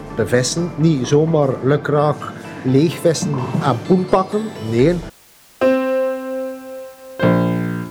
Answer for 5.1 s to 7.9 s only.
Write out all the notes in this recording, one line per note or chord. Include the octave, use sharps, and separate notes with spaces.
C4
A#1 C5